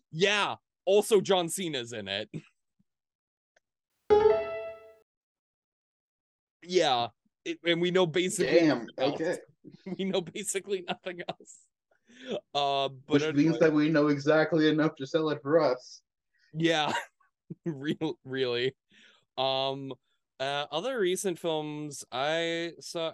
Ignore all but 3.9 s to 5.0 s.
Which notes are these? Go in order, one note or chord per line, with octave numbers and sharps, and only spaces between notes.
G#4
A4
E5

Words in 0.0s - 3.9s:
Yeah. Also, John Cena's in it.